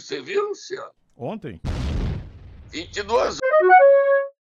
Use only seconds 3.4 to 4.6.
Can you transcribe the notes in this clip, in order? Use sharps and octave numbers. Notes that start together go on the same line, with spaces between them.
C5
D#5
F#4
F#5
C#5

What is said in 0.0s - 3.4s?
Você viu, Luciano? Ontem? 22